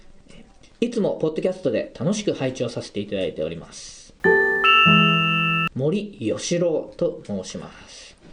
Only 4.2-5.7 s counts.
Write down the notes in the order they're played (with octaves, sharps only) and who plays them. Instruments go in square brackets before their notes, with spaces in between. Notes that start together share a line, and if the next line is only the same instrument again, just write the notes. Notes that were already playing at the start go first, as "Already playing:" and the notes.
[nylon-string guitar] B3 G4 A4 [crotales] A6
[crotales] E6 E7 F7
[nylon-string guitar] E3 G#3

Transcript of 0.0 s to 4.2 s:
いつもポッドキャストで楽しく拝聴させていただいております。